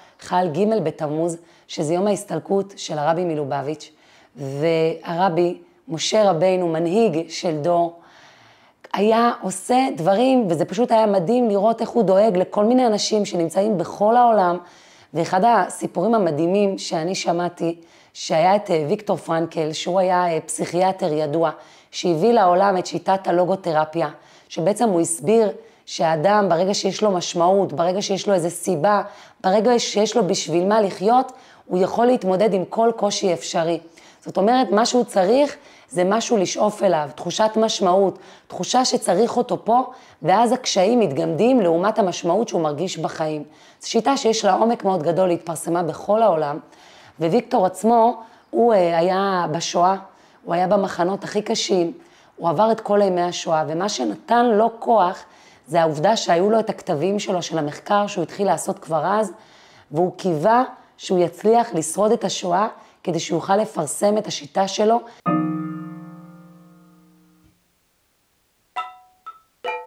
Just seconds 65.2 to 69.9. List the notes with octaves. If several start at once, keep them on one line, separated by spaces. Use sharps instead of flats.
D#3 F3 D5 F5 D#6
F#5 B5 E6
E6
B4 F5 A5